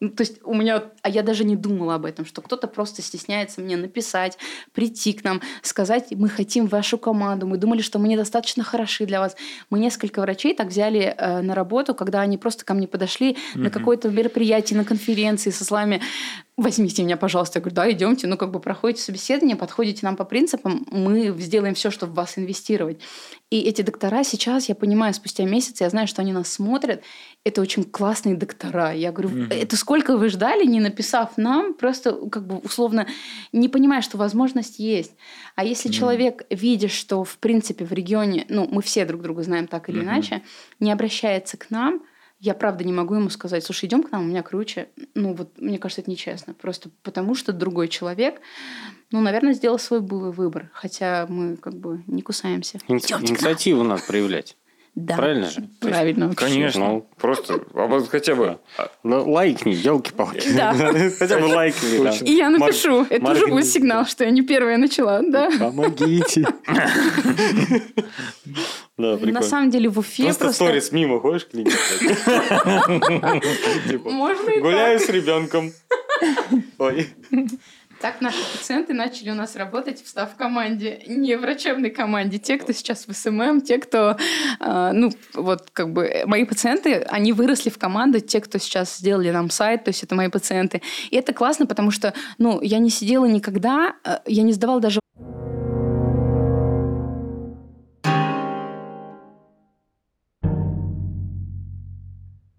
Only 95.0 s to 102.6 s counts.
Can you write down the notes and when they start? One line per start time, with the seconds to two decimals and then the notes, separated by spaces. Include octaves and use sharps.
95.20 G#1 D#2 B2 A#3 C4
98.04 D#3 G#3 C4 C#4 G4
100.43 F#1 G2 D#3 F#3